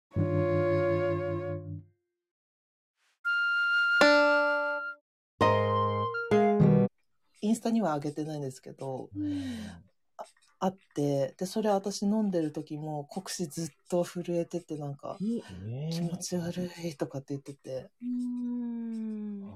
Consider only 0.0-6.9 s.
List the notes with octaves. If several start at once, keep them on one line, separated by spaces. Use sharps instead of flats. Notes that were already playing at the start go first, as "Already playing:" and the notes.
G2 D#3 D4 F4 C#5
F6
D4
G#2 A#4 D#5 C6
F6
G#3 F5
B2 D#3 G3 B3